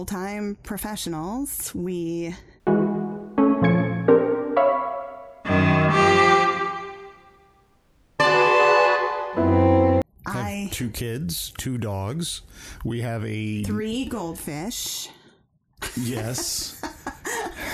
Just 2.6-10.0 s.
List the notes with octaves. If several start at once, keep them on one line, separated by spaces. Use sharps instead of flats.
E3 G#3 F#4
A3 C#4
A#2 F3 C#4 A4 G#6 C#7
C4 D4 G4 A#4
C#5 E5 F5 B5 C#6
F#2 D#3
F3 G4
F#4 G#4 B4 D5 A5 C6
F#2 B3 C4 E4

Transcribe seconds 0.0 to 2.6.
time professionals. We